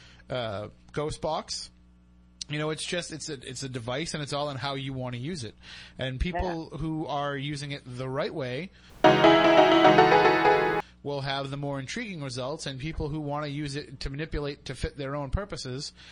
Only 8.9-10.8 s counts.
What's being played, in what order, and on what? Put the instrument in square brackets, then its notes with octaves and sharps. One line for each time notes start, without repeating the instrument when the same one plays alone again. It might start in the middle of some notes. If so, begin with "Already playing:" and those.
[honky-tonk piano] C#3 E3 G#3 D#4 F#4
E4 G#4
E4
D#4 F#4
E4
C#3 E3 G#3 D#4 F#4
F#4 A4
G#4 B4
F#4 A4
G#4 B4